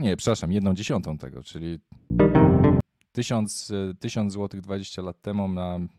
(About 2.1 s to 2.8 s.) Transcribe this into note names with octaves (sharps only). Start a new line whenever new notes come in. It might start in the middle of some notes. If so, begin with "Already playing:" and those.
Already playing: A#1
D#3 G3
G1 F2 C3 D#3
D3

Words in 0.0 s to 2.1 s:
Nie, przepraszam, jedną dziesiątą tego, czyli